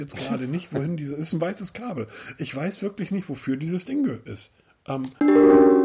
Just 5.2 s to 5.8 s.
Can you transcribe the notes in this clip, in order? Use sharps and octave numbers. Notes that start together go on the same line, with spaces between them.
D4
G4
A#4
F#4
C#4